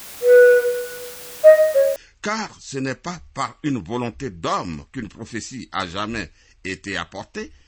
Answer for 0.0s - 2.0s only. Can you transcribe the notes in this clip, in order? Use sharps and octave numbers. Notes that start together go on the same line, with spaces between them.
B4
D#5
C#5